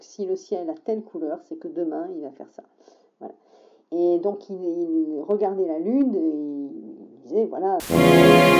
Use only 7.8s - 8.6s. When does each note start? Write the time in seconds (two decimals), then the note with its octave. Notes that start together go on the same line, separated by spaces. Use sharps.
7.90 E2 C#3 F3 G#3 C#4 F4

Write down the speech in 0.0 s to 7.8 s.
si le ciel a telle couleur, c'est que demain il va faire ça. Voilà. Et donc il, regardait la lune, il disait voilà